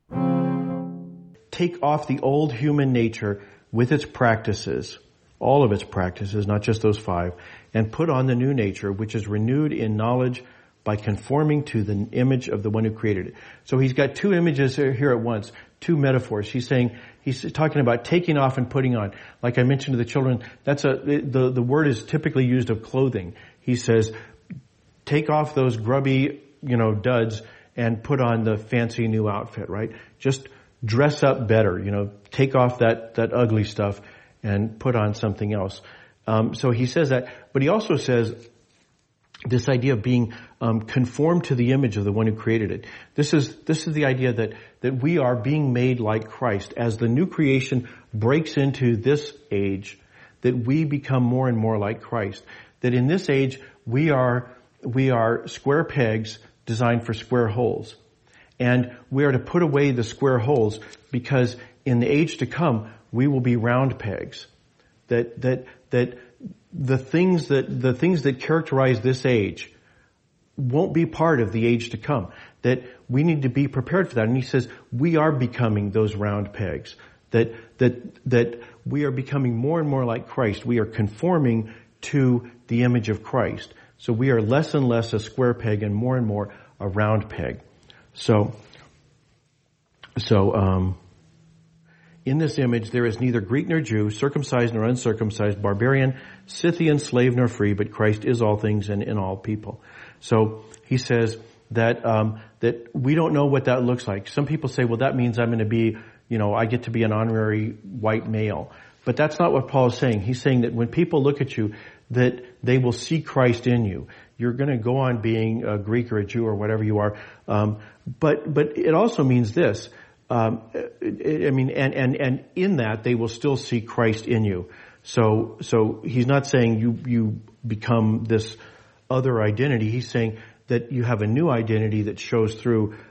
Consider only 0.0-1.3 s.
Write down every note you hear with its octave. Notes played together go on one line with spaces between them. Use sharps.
C#3 F3 C4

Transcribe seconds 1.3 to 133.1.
Take off the old human nature with its practices all of its practices, not just those five, and put on the new nature, which is renewed in knowledge by conforming to the image of the one who created it. So he's got two images here at once, two metaphors. He's saying, he's talking about taking off and putting on. Like I mentioned to the children, that's a, the, the word is typically used of clothing. He says, take off those grubby, you know, duds and put on the fancy new outfit, right? Just dress up better, you know, take off that, that ugly stuff and put on something else. Um, so he says that, but he also says this idea of being um, conformed to the image of the one who created it. This is this is the idea that that we are being made like Christ as the new creation breaks into this age. That we become more and more like Christ. That in this age we are we are square pegs designed for square holes, and we are to put away the square holes because in the age to come we will be round pegs. That, that, that the things that, the things that characterize this age won't be part of the age to come. That we need to be prepared for that. And he says, we are becoming those round pegs. That, that, that we are becoming more and more like Christ. We are conforming to the image of Christ. So we are less and less a square peg and more and more a round peg. So, so, um, in this image there is neither Greek nor Jew, circumcised nor uncircumcised, barbarian, Scythian, slave nor free, but Christ is all things and in all people. So he says that um, that we don't know what that looks like. Some people say, well, that means I'm going to be, you know, I get to be an honorary white male. But that's not what Paul is saying. He's saying that when people look at you, that they will see Christ in you. You're going to go on being a Greek or a Jew or whatever you are. Um, but but it also means this um, I mean, and, and, and in that they will still see Christ in you. So, so he's not saying you, you become this other identity. He's saying that you have a new identity that shows through